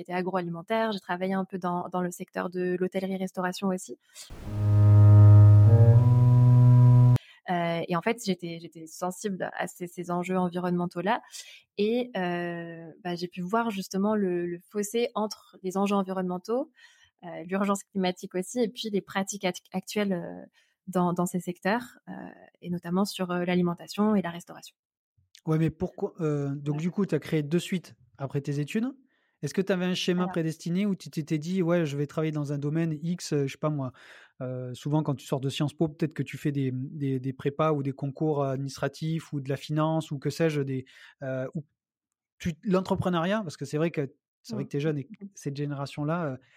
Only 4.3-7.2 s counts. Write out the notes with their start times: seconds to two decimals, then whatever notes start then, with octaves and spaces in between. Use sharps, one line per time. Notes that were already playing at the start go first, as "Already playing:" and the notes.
4.45 G#2
5.64 A#2
5.93 B2